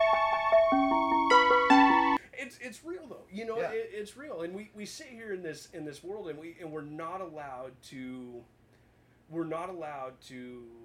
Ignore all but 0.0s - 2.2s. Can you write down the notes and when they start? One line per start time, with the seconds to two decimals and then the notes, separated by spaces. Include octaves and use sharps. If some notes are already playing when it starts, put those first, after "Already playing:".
Already playing: E5 A5 C#6
0.13 G#5
0.33 G#5
0.52 E5
0.72 C#4
0.91 E4
1.11 E4
1.30 B4 B5
1.51 B4
1.70 C#4 A5
1.90 E4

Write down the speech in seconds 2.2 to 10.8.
it's it's real though. You know, Yeah. it, it's real, and we, we sit here in this in this world, and we and we're not allowed to. We're not allowed to